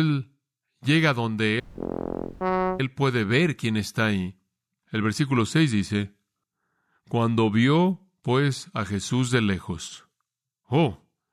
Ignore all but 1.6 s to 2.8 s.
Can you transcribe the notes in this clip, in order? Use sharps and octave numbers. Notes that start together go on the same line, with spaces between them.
F1
F#3